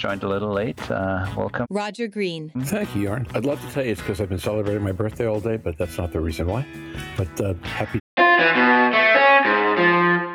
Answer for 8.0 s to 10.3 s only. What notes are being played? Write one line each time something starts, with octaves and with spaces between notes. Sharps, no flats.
F4
E3
B2
A3
C#4
G#2
F3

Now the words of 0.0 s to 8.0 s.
joined a little late. Uh, welcome. Roger Green. Thank you, Jorn. I'd love to tell you it's because I've been celebrating my birthday all day, but that's not the reason why. But uh, happy